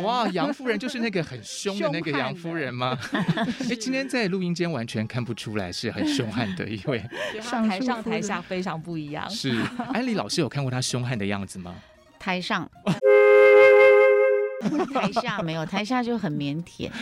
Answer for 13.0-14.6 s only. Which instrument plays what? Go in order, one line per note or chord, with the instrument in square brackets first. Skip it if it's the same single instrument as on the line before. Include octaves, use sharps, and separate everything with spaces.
[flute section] G#4 C5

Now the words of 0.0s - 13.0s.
哇，杨夫人就是那个很凶的那个杨夫人吗？哎，今天在录音间完全看不出来是很凶悍的一位。台上台下非常不一样。是，安利老师有看过他凶悍的样子吗？台上，